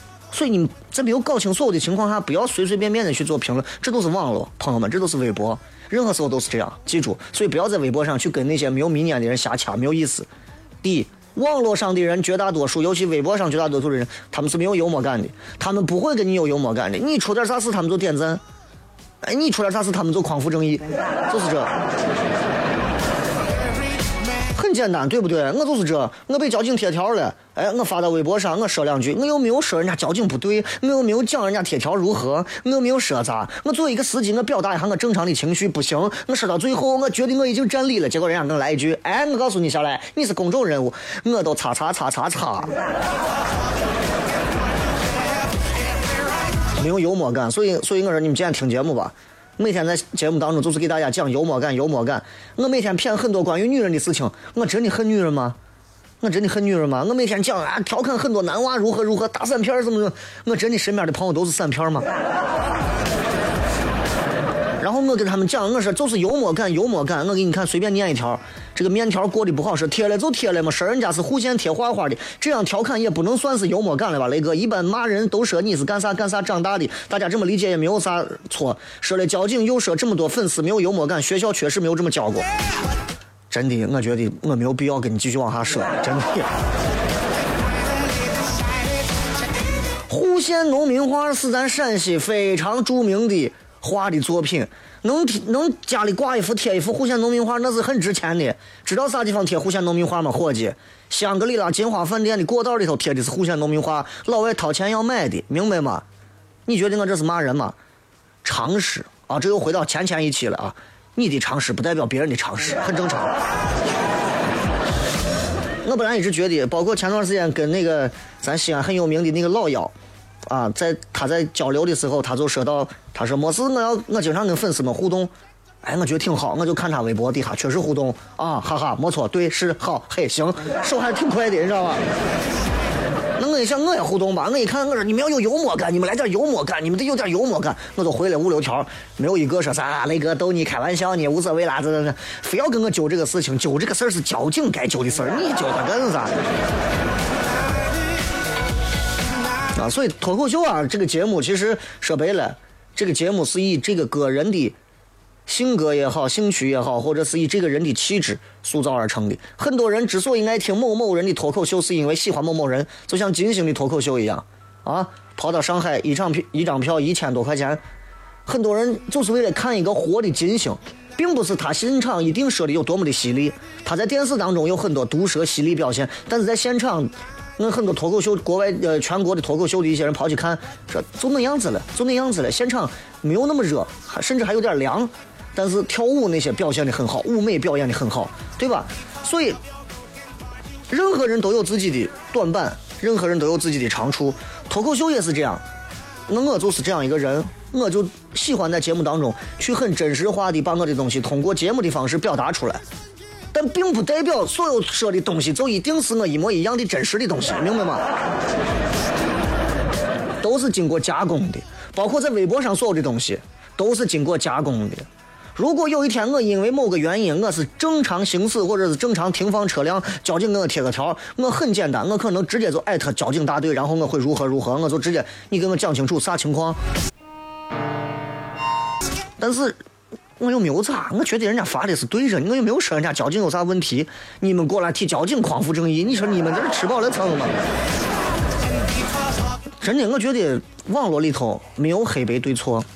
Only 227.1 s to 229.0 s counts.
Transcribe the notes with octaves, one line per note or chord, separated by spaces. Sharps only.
D#4
C2 A#2 D3
A#5 C6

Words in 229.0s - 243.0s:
但是。我又没有咋，我觉得人家发的是对着，我又没有说人家交警有啥问题。你们过来替交警匡扶正义，你说你们这是吃饱了撑吗？真的，我觉得网络里头没有黑白对错。